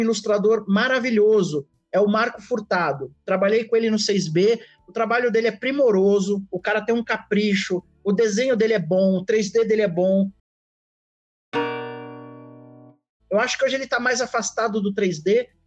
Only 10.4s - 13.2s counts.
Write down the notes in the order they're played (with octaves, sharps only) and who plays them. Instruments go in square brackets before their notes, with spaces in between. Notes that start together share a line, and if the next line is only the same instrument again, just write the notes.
[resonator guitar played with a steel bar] B2 D4 A#4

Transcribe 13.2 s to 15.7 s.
Eu acho que hoje ele está mais afastado do 3D,